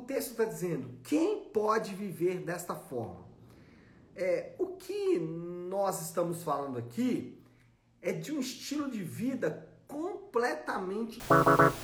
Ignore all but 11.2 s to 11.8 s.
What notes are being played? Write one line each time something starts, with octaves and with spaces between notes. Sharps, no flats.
C#3 E3
C#3 E3
C#3 E3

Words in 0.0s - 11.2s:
texto está dizendo: quem pode viver desta forma? É, o que nós estamos falando aqui é de um estilo de vida completamente